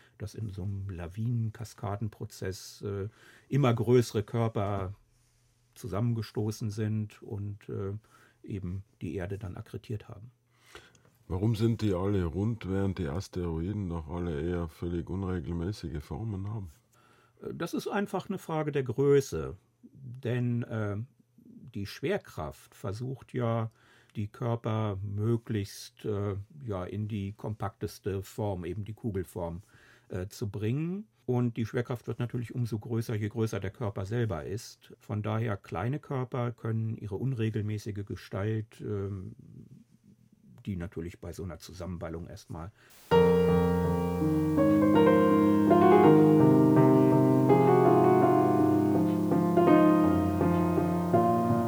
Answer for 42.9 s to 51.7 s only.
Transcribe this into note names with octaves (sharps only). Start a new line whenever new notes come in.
F2 A#4
F2
F2
D#3
G#2 C#5
C5
F3 A#4
C5
G#2
F3 F4
F#4
G#4
D#3 A#4
C3
C3
C3
F3 G#4
F#4
G#2 F4
F#4
G#2 F4
G#2
F3
F3
F4
F3 D#4
F#2
F3
F3
A#2 F4
A#2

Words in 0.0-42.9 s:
dass in so einem Lawinenkaskadenprozess äh, immer größere Körper zusammengestoßen sind und äh, eben die Erde dann akkretiert haben. Warum sind die alle rund, während die Asteroiden noch alle eher völlig unregelmäßige Formen haben? Äh, das ist einfach eine Frage der Größe, denn äh, die Schwerkraft versucht ja, die Körper möglichst äh, ja, in die kompakteste Form, eben die Kugelform, äh, zu bringen. Und die Schwerkraft wird natürlich umso größer, je größer der Körper selber ist. Von daher kleine Körper können ihre unregelmäßige Gestalt, ähm, die natürlich bei so einer Zusammenballung erstmal